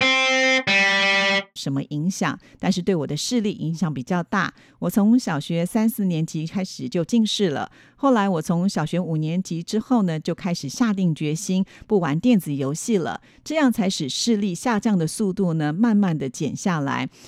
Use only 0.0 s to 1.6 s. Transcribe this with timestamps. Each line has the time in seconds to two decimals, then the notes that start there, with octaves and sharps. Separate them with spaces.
0.01 C4
0.68 G3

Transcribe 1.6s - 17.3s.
什么影响？但是对我的视力影响比较大。我从小学三四年级开始就近视了。后来我从小学五年级之后呢，就开始下定决心不玩电子游戏了，这样才使视力下降的速度呢慢慢的减下来。